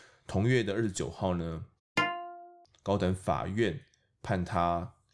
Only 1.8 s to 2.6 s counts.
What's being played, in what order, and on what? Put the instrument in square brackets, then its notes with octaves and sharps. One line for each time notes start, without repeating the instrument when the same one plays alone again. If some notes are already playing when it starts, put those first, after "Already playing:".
[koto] F4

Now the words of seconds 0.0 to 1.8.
同月的二十九号呢，